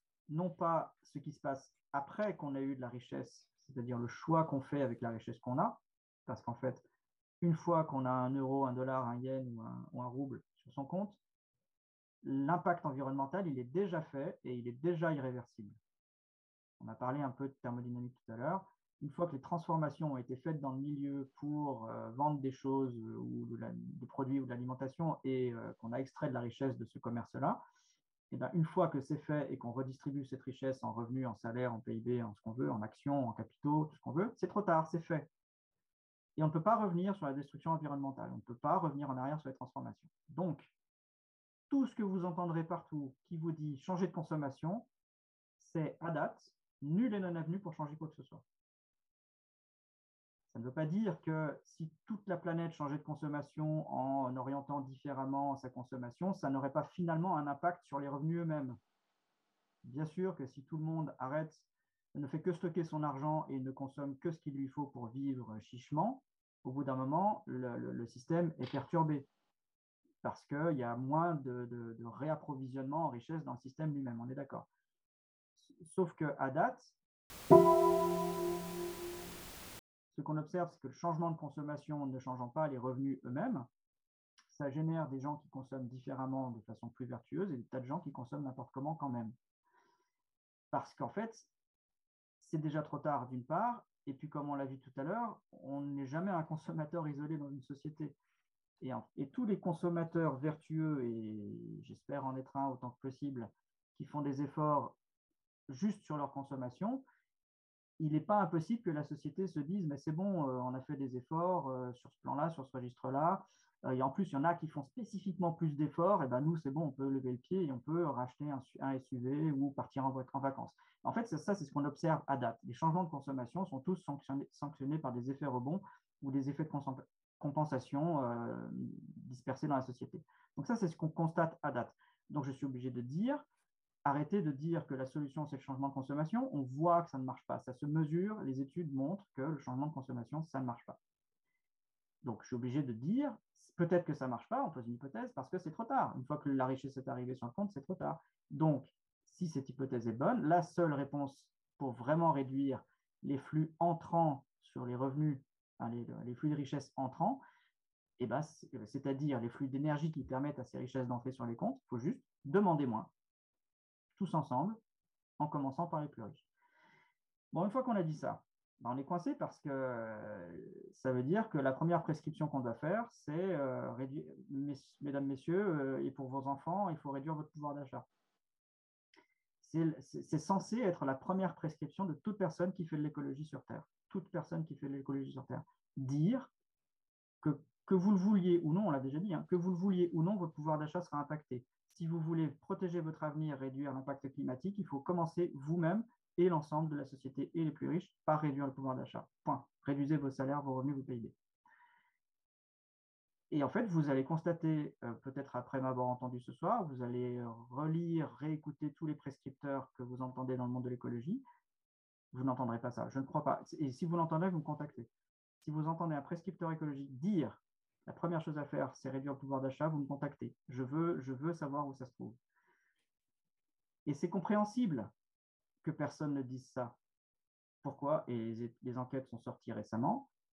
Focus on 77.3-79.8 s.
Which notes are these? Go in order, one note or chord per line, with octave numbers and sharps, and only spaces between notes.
F3 F4 G4 E5 B5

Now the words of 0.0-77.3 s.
non pas ce qui se passe après qu'on ait eu de la richesse, c'est-à-dire le choix qu'on fait avec la richesse qu'on a, parce qu'en fait, une fois qu'on a un euro, un dollar, un yen ou un, ou un rouble sur son compte, l'impact environnemental, il est déjà fait et il est déjà irréversible. On a parlé un peu de thermodynamique tout à l'heure une fois que les transformations ont été faites dans le milieu pour euh, vendre des choses euh, ou des produits ou de l'alimentation et euh, qu'on a extrait de la richesse de ce commerce-là, eh bien, une fois que c'est fait et qu'on redistribue cette richesse en revenus, en salaires, en PIB, en ce qu'on veut, en actions, en capitaux, tout ce qu'on veut, c'est trop tard, c'est fait. Et on ne peut pas revenir sur la destruction environnementale, on ne peut pas revenir en arrière sur les transformations. Donc, tout ce que vous entendrez partout qui vous dit changer de consommation, c'est à date, nul et non avenu pour changer quoi que ce soit. Ça ne veut pas dire que si toute la planète changeait de consommation en orientant différemment sa consommation, ça n'aurait pas finalement un impact sur les revenus eux-mêmes. Bien sûr que si tout le monde arrête, ne fait que stocker son argent et ne consomme que ce qu'il lui faut pour vivre chichement, au bout d'un moment, le, système est perturbé parce qu'il y a moins de, de réapprovisionnement en richesse dans le système lui-même, on est d'accord. Sauf qu'à date,